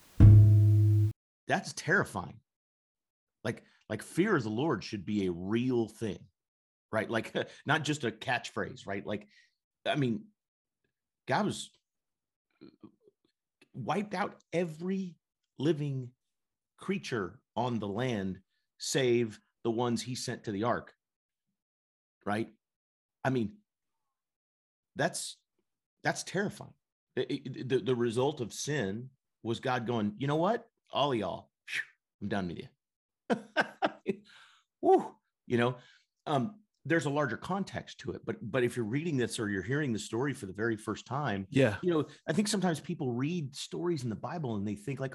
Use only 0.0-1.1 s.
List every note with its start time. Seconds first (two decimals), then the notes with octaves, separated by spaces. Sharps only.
0.20 G#2 E4